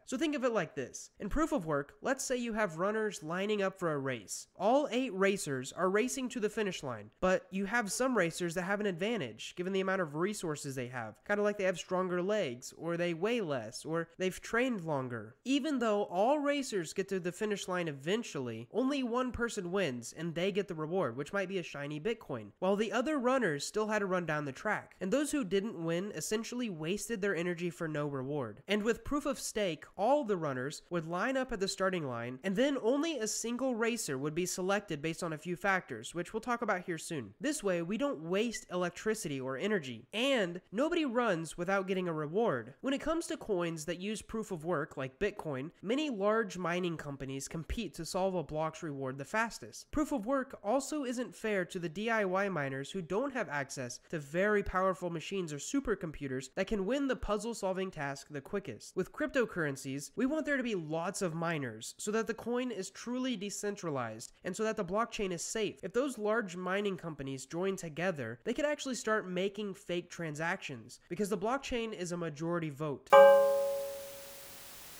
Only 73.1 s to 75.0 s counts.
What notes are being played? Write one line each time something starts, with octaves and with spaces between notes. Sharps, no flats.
G#4 C#5 G#5 C6 D#6